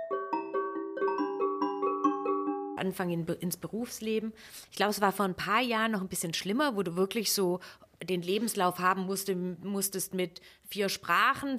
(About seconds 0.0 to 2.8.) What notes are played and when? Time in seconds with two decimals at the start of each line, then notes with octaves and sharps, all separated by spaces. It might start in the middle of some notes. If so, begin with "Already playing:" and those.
Already playing: E5
0.11 G4 C#5
0.33 E4 A#5
0.54 G4 C#5
0.75 E4
0.97 G4 C#5
1.08 A#5
1.18 D4 B5
1.40 G4 A#4
1.61 D4 B5
1.82 G4 A#4
2.04 D4 C#6
2.25 G4 A#4
2.47 D4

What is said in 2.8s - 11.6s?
Anfang in, ins Berufsleben. Ich glaube, es war vor ein paar Jahren noch ein bisschen schlimmer, wo du wirklich so den Lebenslauf haben musste, musstest mit vier Sprachen,